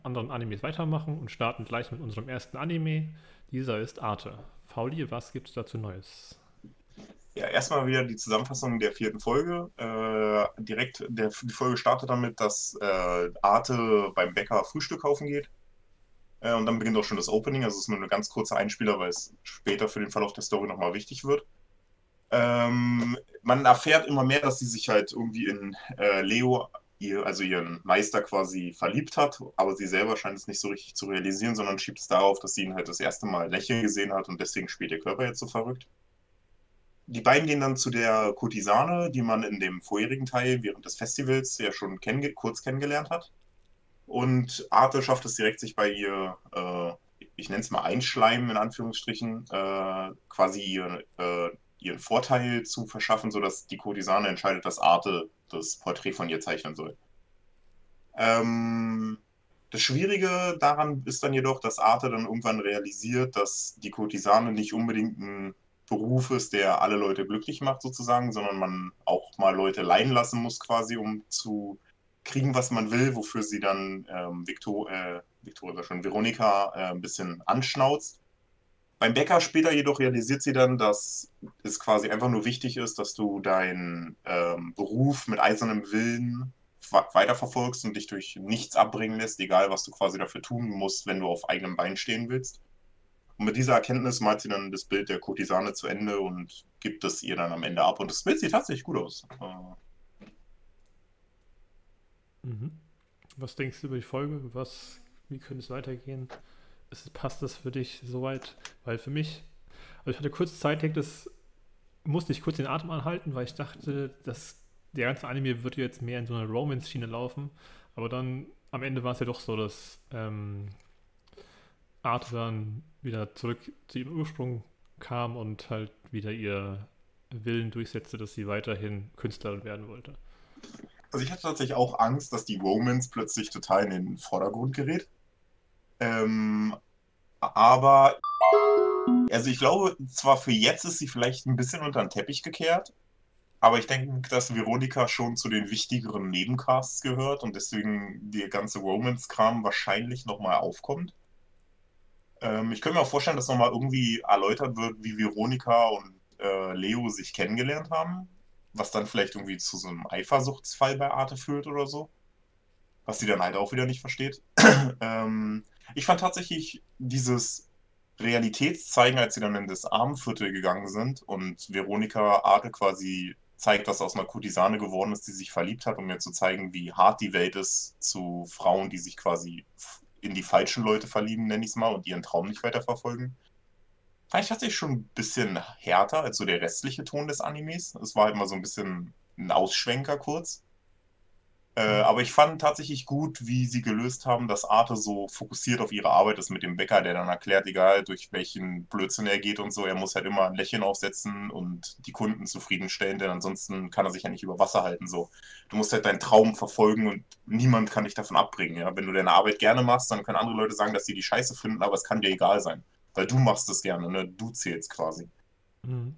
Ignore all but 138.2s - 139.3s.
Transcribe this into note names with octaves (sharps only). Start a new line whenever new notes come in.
D6
E5 F#5 A#5 C6 C#6 C7
G#4 C#6 D#6 E6
F#4
B3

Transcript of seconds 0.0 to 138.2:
anderen Animes weitermachen und starten gleich mit unserem ersten Anime. Dieser ist Arte. Fauli, was gibt es dazu Neues? Ja, erstmal wieder die Zusammenfassung der vierten Folge. Äh, direkt, der, die Folge startet damit, dass äh, Arte beim Bäcker Frühstück kaufen geht. Äh, und dann beginnt auch schon das Opening. Also es ist nur eine ganz kurze Einspieler, weil es später für den Verlauf der Story nochmal wichtig wird. Ähm, man erfährt immer mehr, dass sie sich halt irgendwie in äh, Leo, ihr, also ihren Meister quasi verliebt hat, aber sie selber scheint es nicht so richtig zu realisieren, sondern schiebt es darauf, dass sie ihn halt das erste Mal lächeln gesehen hat und deswegen spielt ihr Körper jetzt so verrückt die beiden gehen dann zu der Kurtisane, die man in dem vorherigen Teil während des Festivals ja schon kenn kurz kennengelernt hat. Und Arte schafft es direkt, sich bei ihr, äh, ich nenne es mal einschleimen in Anführungsstrichen, äh, quasi ihr, äh, ihren Vorteil zu verschaffen, sodass die Kurtisane entscheidet, dass Arte das Porträt von ihr zeichnen soll. Ähm, das Schwierige daran ist dann jedoch, dass Arte dann irgendwann realisiert, dass die Kurtisane nicht unbedingt ein Beruf ist, der alle Leute glücklich macht sozusagen, sondern man auch mal Leute leiden lassen muss quasi, um zu kriegen, was man will, wofür sie dann ähm, Victor, äh, Victoria schon Veronika äh, ein bisschen anschnauzt. Beim Bäcker später jedoch realisiert sie dann, dass es quasi einfach nur wichtig ist, dass du deinen ähm, Beruf mit eisernem Willen weiterverfolgst und dich durch nichts abbringen lässt, egal was du quasi dafür tun musst, wenn du auf eigenem Bein stehen willst. Und mit dieser Erkenntnis malt sie dann das Bild der Kurtisane zu Ende und gibt es ihr dann am Ende ab. Und das Bild sieht tatsächlich gut aus. Äh. Mhm. Was denkst du über die Folge? Was, wie könnte es weitergehen? Ist, passt das für dich soweit? Weil für mich, also ich hatte kurz Zeit, das musste ich kurz den Atem anhalten, weil ich dachte, dass der ganze Anime wird jetzt mehr in so eine Romance-Schiene laufen. Aber dann am Ende war es ja doch so, dass ähm, Arthur dann wieder zurück zu ihrem Ursprung kam und halt wieder ihr Willen durchsetzte, dass sie weiterhin Künstlerin werden wollte. Also ich hatte tatsächlich auch Angst, dass die Romance plötzlich total in den Vordergrund gerät. Ähm, aber,